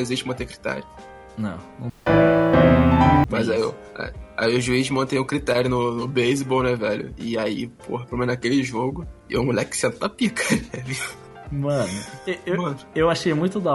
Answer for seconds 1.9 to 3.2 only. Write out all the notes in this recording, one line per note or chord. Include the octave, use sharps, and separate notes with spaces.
A2 E3 B4 D5
E2 C3 E3 C5 E5
A5
D3 G5 B5